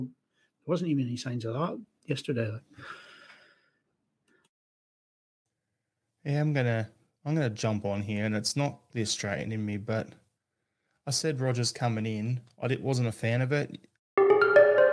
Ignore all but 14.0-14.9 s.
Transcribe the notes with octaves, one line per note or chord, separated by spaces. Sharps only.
G4
G#4
F6
D5
C5